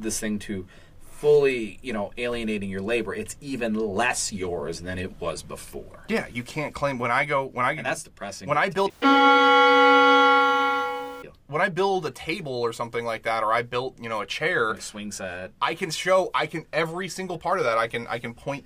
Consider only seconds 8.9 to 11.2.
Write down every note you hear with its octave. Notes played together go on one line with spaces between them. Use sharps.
C#4 B4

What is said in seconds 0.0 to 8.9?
this thing to fully you know alienating your labor. It's even less yours than it was before. yeah, you can't claim when I go when I And that's depressing When I built